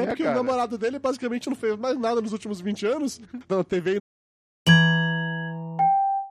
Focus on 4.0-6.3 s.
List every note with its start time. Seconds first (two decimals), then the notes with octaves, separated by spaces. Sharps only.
4.67 E3 A#5 G#6 F#7
5.79 G5